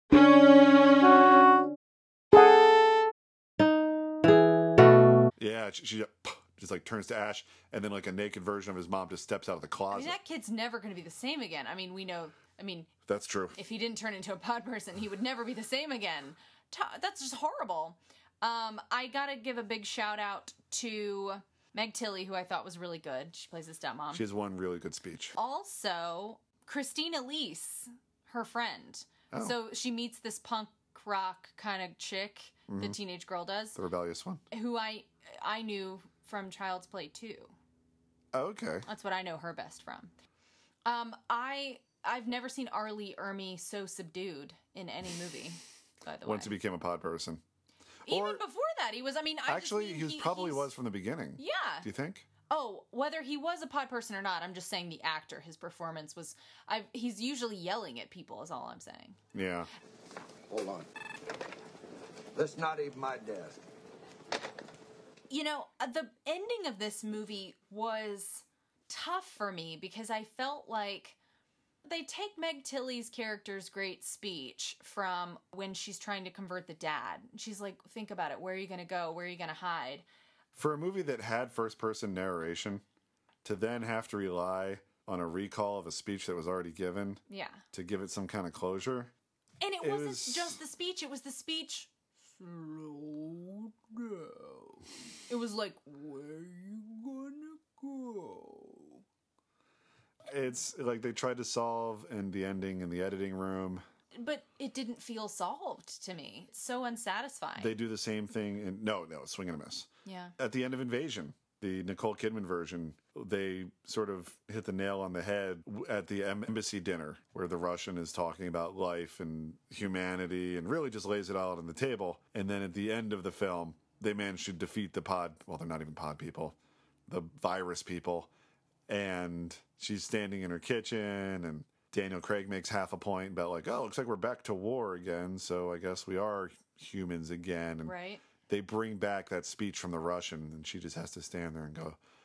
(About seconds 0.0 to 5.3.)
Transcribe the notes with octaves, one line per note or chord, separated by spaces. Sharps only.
C#4 D4
F#4
G#4 A4 F#5
D#4
E3 G#4
B2 A3 F#4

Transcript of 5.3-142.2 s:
yeah she, she just like turns to ash and then like a naked version of his mom just steps out of the I closet mean, that kid's never going to be the same again. I mean, we know. I mean, that's true if he didn't turn into a pod person, he would never be the same again. That's just horrible. Um, I gotta give a big shout out to Meg Tilly, who I thought was really good. She plays his stepmom. she has one really good speech also Christine Elise, her friend. Oh. So she meets this punk rock kind of chick, the Mhm. teenage girl does, the rebellious one who I I knew from Child's Play 2. okay That's what I know her best from. Um, I I've never seen R. Lee Ermey so subdued in any movie. By the way, once he became a pod person even before that, he was. I mean, I actually just mean he was he- probably was from the beginning Yeah. do you think Oh, whether he was a pod person or not, I'm just saying the actor, his performance was. I he's usually yelling at people. Is all I'm saying. yeah Hold on. That's not even my desk. You know, uh, the ending of this movie was tough for me because I felt like they take Meg Tilly's character's great speech from when she's trying to convert the dad. She's like, think about it. Where are you going to go? Where are you going to hide? for a movie that had first person narration to then have to rely on a recall of a speech that was already given Yeah. to give it some kind of closure And it, It wasn't was- just the speech, it was the speech. Slow down. It was like, where are you gonna go? It's like they tried to solve in the ending in the editing room But it didn't feel solved to me. It's so unsatisfying. they do the same thing and no no swing and a miss yeah. at the end of invasion the nicole kidman version they sort of hit the nail on the head at the embassy dinner where the russian is talking about life and humanity and really just lays it all out on the table and then at the end of the film they manage to defeat the pod well they're not even pod people the virus people and she's standing in her kitchen and Daniel Craig makes half a point about like, oh, looks like we're back to war again, so I guess we are humans again. And Right. they bring back that speech from the Russian, and she just has to stand there and go,